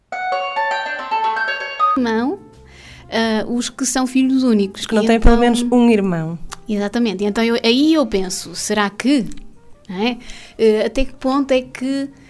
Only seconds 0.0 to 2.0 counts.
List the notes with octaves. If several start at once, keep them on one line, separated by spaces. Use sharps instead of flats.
F#5
C#5
A5
G5
D4
C4
A4
A3
G6
C#5
C#5
D#6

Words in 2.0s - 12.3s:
mão ah, os que são filhos únicos. Que não têm pelo então- menos um irmão. Exatamente. Então eu- aí eu penso, será que? é? Eh, até que ponto é que